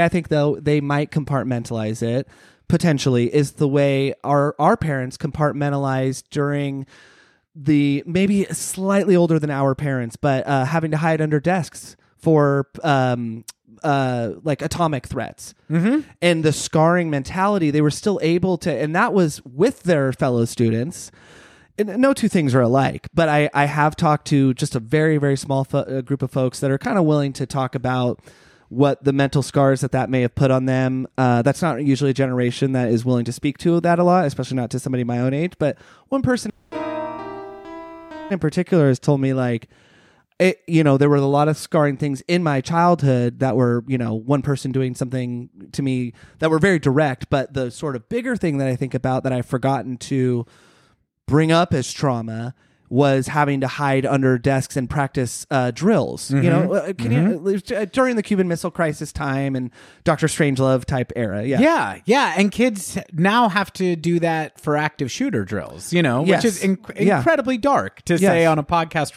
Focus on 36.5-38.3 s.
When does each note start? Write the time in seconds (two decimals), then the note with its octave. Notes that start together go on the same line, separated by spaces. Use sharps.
36.72 A#2 A#3 D#4 E4 A#4
37.19 G4
37.65 E4
38.11 D#4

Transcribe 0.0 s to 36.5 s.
I think though they might compartmentalize it potentially is the way our our parents compartmentalized during the maybe slightly older than our parents, but uh, having to hide under desks for um uh like atomic threats mm-hmm. and the scarring mentality they were still able to and that was with their fellow students no two things are alike, but I, I have talked to just a very, very small fo- uh, group of folks that are kind of willing to talk about what the mental scars that that may have put on them. Uh, that's not usually a generation that is willing to speak to that a lot, especially not to somebody my own age. But one person